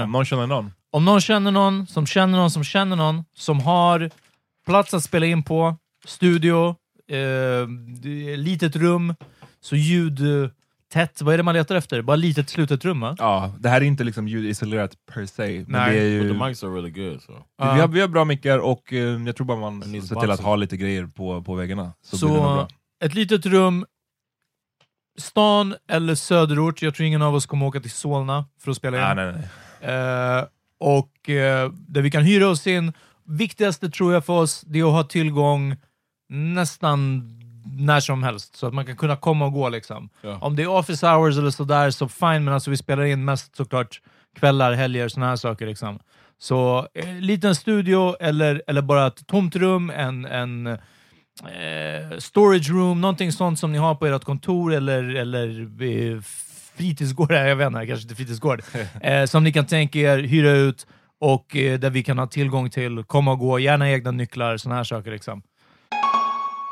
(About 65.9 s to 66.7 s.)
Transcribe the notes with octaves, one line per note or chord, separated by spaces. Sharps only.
G#5
C#6
C#6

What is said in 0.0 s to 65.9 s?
Om någon känner någon. Om någon känner någon som känner någon som känner någon som har plats att spela in på, studio, eh, litet rum, så ljud tätt. Vad är det man letar efter? Bara litet slutet rum va? Ja, det här är inte liksom ljudisolerat per se. Men Nej. det är But ju, the mics are really good. So. vi, har, vi har bra mickar och eh, jag tror bara man ser till att ha lite grejer på, på väggarna. Så, blir det Så bra. ett litet rum, stan eller söderort. Jag tror ingen av oss kommer åka till Solna för att spela in. Ah, nej, nej. Eh, och eh, där vi kan hyra oss in. Viktigaste tror jag för oss, det är att ha tillgång nästan när som helst, så att man kan kunna komma och gå. liksom. Ja. Om det är office hours eller sådär, så fine, men alltså vi spelar in mest såklart kvällar, helger, sådana här saker. Liksom. Så eh, liten studio eller, eller bara ett tomt rum, en, en eh, storage room, någonting sånt som ni har på ert kontor eller, eller eh, fritidsgård, jag vet inte, kanske inte fritidsgård, eh, som ni kan tänka er hyra ut och eh, där vi kan ha tillgång till, komma och gå, gärna egna nycklar, sådana här saker. Liksom.